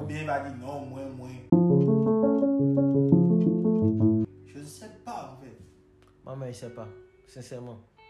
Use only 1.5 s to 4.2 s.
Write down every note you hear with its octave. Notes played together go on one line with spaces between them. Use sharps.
F3
C#3
A3
A3
C#4
C#4
C#3
C#4
C#3
F3
A3
F3
A3
A2
A2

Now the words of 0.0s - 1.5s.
Ou bien il va dire, non, moins, moins.